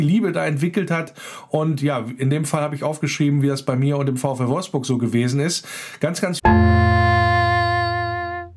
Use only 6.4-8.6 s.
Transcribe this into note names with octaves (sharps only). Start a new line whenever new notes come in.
F2 A2 F4